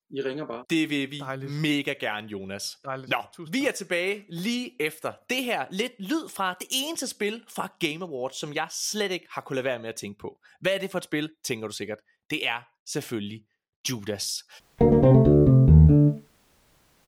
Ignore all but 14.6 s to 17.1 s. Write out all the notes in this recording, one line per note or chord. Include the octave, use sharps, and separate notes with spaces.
D2 A#3
A#3
C3 C4
A3
D2
C3
D#2
D3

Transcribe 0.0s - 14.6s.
I ringer bare. Det vil vi Dejligt. mega gerne, Jonas. Dejligt. Nå, Tusind vi er tilbage lige efter det her lidt lyd fra det eneste spil fra Game Awards, som jeg slet ikke har kunnet lade være med at tænke på. Hvad er det for et spil, tænker du sikkert? Det er selvfølgelig Judas.